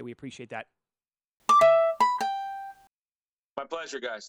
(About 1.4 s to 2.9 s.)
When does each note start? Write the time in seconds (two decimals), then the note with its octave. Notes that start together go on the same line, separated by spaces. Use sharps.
1.49 D6
1.61 E5
2.00 B5
2.21 G5